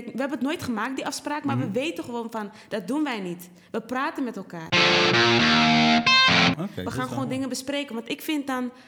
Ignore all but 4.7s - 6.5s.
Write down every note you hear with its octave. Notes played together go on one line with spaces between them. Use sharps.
D3 F3
A#2
D#2
C5
F2 A2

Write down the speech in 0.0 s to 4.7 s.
We hebben het nooit gemaakt, die afspraak. Maar we weten gewoon van, dat doen wij niet. We praten met elkaar.